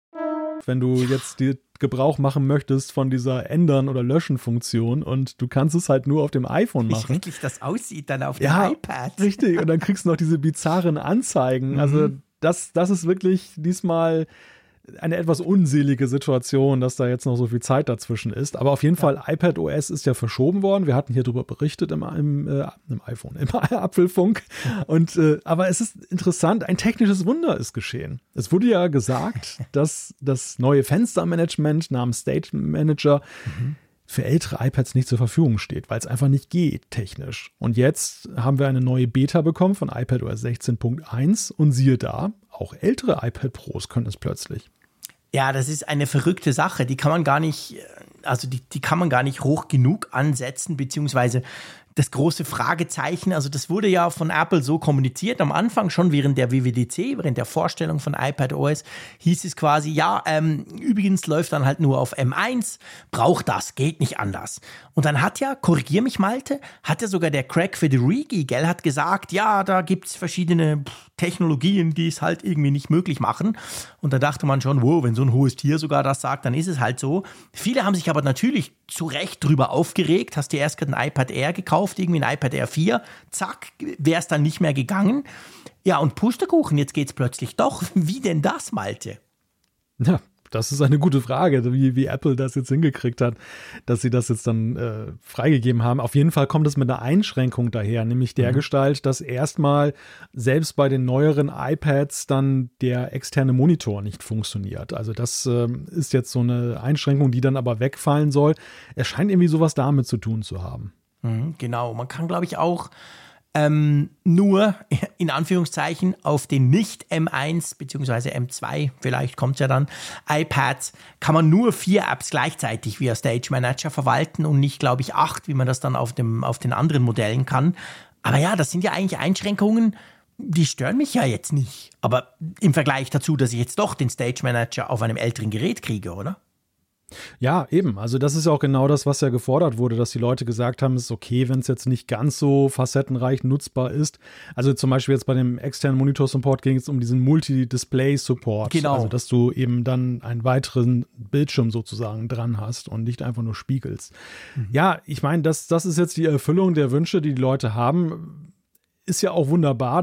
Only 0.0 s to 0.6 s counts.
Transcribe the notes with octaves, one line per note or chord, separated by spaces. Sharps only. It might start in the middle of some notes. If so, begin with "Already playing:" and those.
D#4 E4